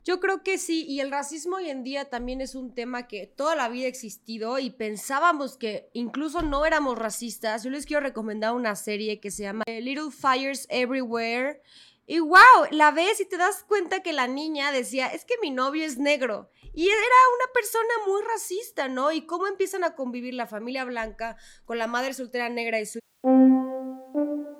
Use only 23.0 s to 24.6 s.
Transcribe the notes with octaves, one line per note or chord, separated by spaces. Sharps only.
C4
D4